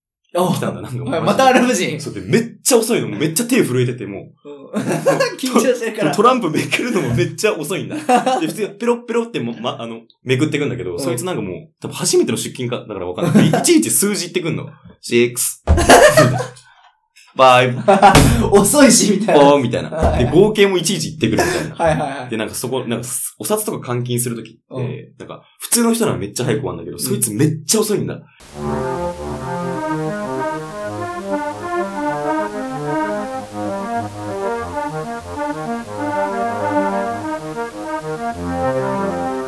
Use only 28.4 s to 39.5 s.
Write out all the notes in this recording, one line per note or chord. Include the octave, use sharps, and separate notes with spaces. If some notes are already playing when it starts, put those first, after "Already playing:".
D2
C3
F3
D2
D2
C3
F3
C3
D#4
D#3
G#3
C3
D#4
D#3
G#3
G#2
F4
G3
D4
G#2
F4
G3
D4
D3
D#4
G#3
C4
D3
D#4
G#3
C4
G#2
G#2
G3
A#3
G#2
G#2
G3
A#3
F2
D4
D#3
A#3
F2
D4
D#3
A#3
G#2
D4
G3
A#3
G#2
D4
G3
A#3
G#2
D#4
D#3
A#3
G#2
D#4
D#3
A#3
F2
C4
C3
G3
F2
C4
C3